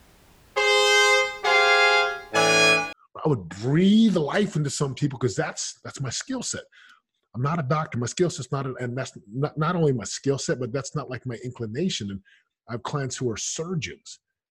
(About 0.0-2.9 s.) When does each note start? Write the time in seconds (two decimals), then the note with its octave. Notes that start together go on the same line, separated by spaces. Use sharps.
0.57 G#4 C5
1.44 G4 G#4 C5 F5 G#5
2.34 A2 E3 D4 G#5